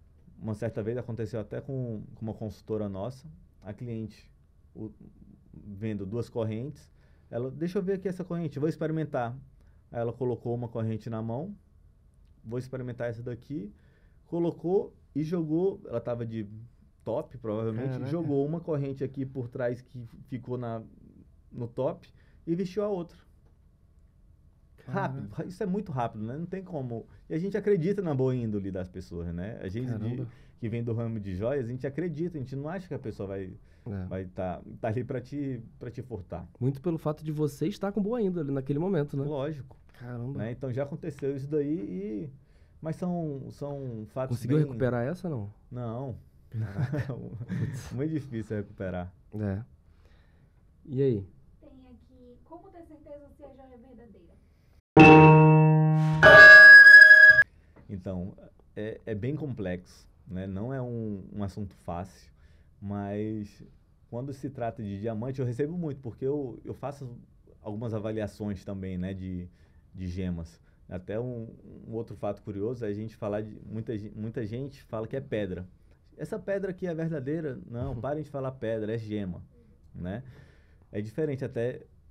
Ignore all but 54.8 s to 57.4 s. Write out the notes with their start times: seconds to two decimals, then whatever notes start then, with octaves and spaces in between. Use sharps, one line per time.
54.97 D#3 E7
56.23 D#5 D6 F#6 G#6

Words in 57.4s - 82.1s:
Então, é, é bem complexo, né? Não é um, um assunto fácil, mas quando se trata de diamante, eu recebo muito, porque eu, eu faço algumas avaliações também, né? De, de gemas. Até um, um outro fato curioso é a gente falar de... Muita, muita gente fala que é pedra. Essa pedra aqui é verdadeira? Não, parem de falar pedra, é gema, né? É diferente até...